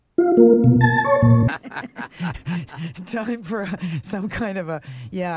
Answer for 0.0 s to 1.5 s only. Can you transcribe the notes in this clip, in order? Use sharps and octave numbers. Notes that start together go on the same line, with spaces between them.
F4
A#3
B2
A5
C#5
A#2